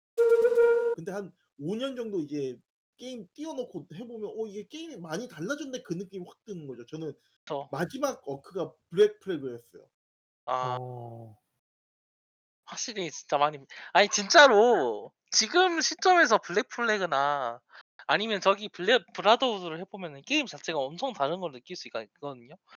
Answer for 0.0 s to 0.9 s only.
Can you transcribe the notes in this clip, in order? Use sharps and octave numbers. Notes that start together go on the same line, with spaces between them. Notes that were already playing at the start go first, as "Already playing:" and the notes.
A#4
A#4
B4
A#4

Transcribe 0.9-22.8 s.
근데 한 5년 정도 이제 게임 띄워 놓고 해 보면 '어 이게 게임이 많이 달라졌네.' 그 느낌이 확 드는 거죠. 저는 그쵸. 마지막 어크가 블랙 플래그였어요. 아. 어. 확실히 진짜 많이 아니 진짜로 지금 시점에서 블랙 플래그나 아니면 저기 블랙 브라더후드를 해 보면은 게임 자체가 엄청 다른 걸 느낄 수가 있거든요.